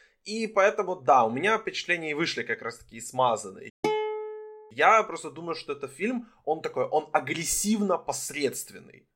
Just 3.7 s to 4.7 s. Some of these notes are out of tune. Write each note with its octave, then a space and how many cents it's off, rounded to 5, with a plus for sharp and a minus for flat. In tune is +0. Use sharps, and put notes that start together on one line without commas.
A4 -40